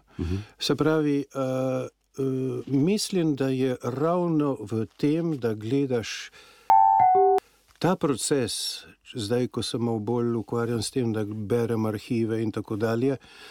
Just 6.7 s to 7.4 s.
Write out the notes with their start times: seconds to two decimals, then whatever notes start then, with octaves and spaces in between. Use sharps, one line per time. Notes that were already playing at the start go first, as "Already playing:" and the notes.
Already playing: G5 A5
7.00 F#5
7.15 G4